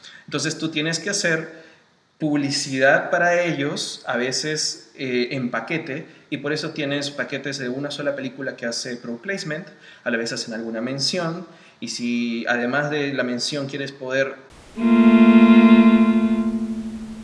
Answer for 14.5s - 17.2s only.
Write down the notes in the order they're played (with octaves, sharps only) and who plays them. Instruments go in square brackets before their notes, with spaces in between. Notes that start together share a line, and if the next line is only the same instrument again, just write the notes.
[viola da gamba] A3 A#3 F4